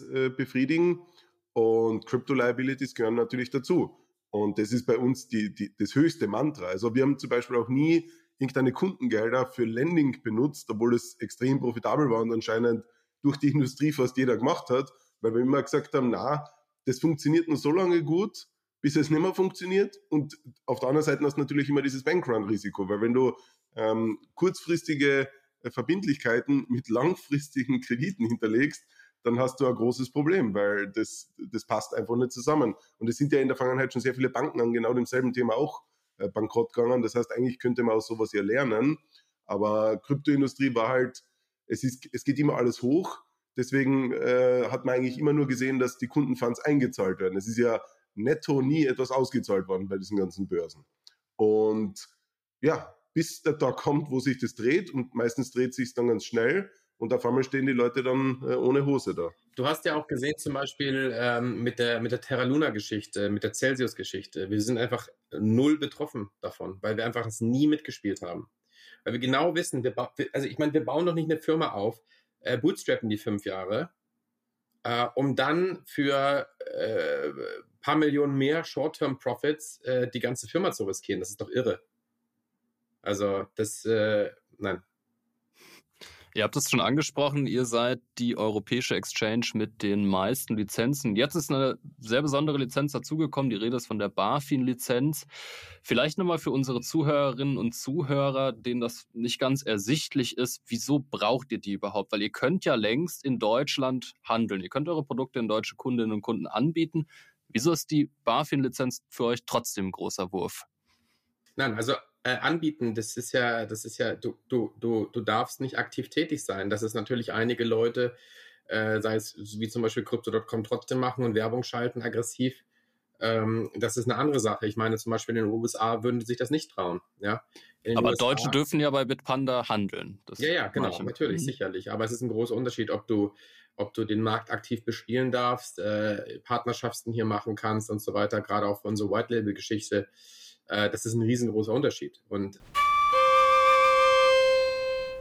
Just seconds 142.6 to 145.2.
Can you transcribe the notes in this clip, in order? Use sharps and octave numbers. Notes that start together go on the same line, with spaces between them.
D6
C5